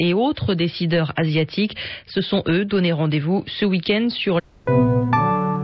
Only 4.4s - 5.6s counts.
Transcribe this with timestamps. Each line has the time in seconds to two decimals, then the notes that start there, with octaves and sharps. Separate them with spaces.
4.67 A#1 C3 B3 B4
5.13 D3 F#3 A5 D6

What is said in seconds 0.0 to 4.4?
et autres décideurs asiatiques se sont eux donné rendez-vous ce week-end sur